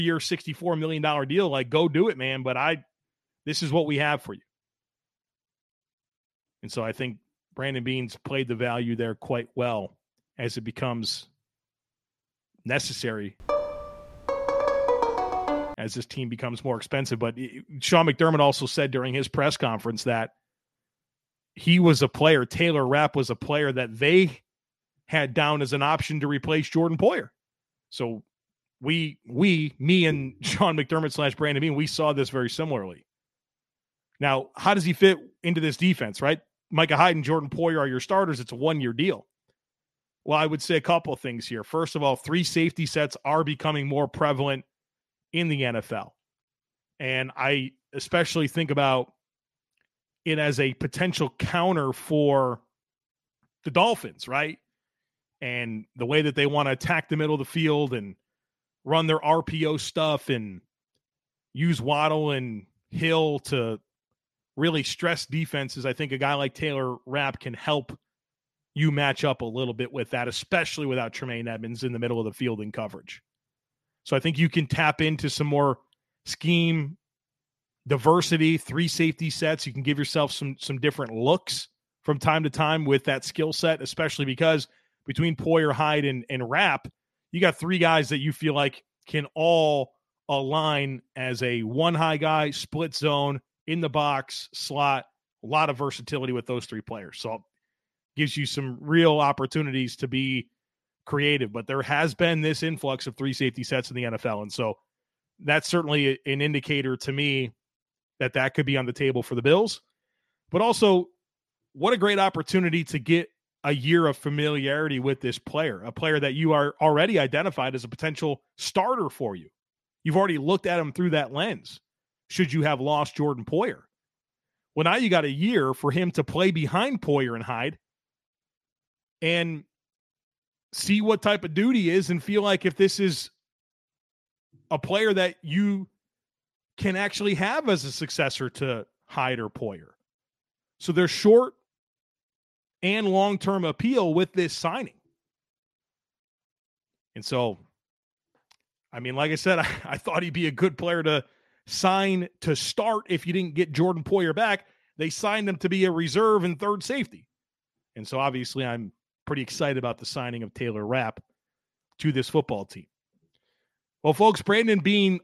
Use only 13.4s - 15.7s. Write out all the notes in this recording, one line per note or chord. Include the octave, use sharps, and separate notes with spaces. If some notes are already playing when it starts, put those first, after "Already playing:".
D5
C#5
C#5
D5
C#5
B4
A#4
F#4
F#4
D4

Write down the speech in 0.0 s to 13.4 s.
year, $64 million deal, like go do it, man. But I, this is what we have for you. And so I think Brandon Beane's played the value there quite well as it becomes necessary